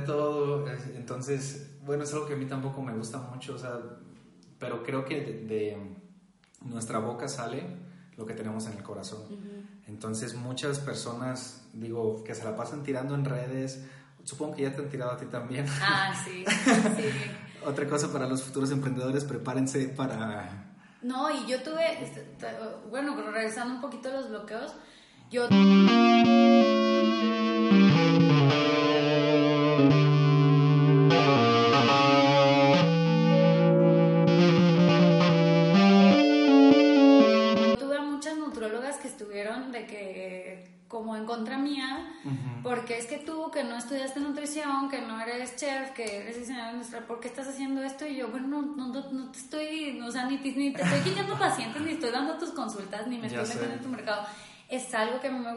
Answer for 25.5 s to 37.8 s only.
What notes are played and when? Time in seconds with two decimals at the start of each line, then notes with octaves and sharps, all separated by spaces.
25.51 G3 C#4
25.76 F4
25.87 A#3
25.99 F4
26.24 A#3 C#5
26.49 C#5
26.61 A3
26.73 F4
26.98 E4
27.22 A#4
27.46 E4
27.71 G3 C#4
27.90 D3
27.94 E3 C#4
28.20 E3 A#4
28.29 D3
28.40 C#3 E5
28.50 D3
28.68 A#4
28.92 E5
29.16 D4
29.40 E5
29.65 D4
29.78 C#3
29.89 D3 G4
30.14 C#4
30.38 C#4
30.62 C#4
30.87 G4
31.10 E3 F5
31.18 D3
31.27 C#3
31.35 A#2 D4
31.60 D4
31.73 C#3
31.80 A#2
31.84 C#3 D4
32.09 D4
32.33 C#5
32.57 D4
32.73 F3
32.81 E3 D4
33.06 A3
33.30 C#5
33.55 F4
33.79 D4
34.03 D4
34.27 E3 F4
34.39 F3
34.48 E3 D4
34.58 F3
34.68 E3
34.76 F3 D5
34.89 E3
34.99 F3 D5
35.10 E3
35.20 F3
35.25 E3 D4
35.50 D5
35.74 G3 F5
35.98 C#5
36.11 D4
36.23 A4
36.47 C#4 A4
36.71 D4 C#5
36.95 C#4 C#5
37.20 A3 G4
37.44 A#3
37.56 A3